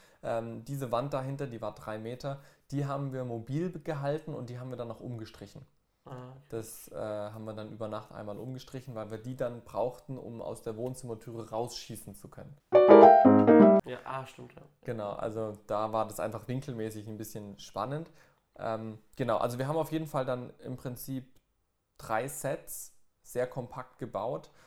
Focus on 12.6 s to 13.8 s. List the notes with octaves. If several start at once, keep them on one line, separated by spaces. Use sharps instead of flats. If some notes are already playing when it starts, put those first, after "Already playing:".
F#4 D5
G#3 E4 G4 A4 A#4 D5
E5 F5 G5
G#2 C4
A#3 D#4
G3 E5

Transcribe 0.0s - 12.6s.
ähm, diese Wand dahinter, die war 3 Meter, die haben wir mobil gehalten und die haben wir dann noch umgestrichen. Ah, Das äh, haben wir dann über Nacht einmal umgestrichen, weil wir die dann brauchten, um aus der Wohnzimmertüre rausschießen zu können.